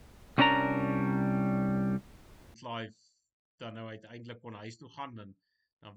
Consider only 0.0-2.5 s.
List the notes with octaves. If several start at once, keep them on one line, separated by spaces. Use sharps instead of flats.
C2 G3 C#4 D4 A#4 A#5